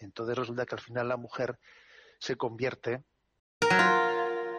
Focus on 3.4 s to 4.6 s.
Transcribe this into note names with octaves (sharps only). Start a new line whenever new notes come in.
A#4
F#3
F4